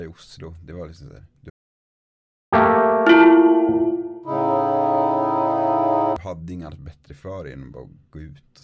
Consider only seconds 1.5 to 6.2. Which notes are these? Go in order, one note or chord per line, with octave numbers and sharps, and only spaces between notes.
A3 A#3 G4
E4 F4
A2 C#3 D#4 E4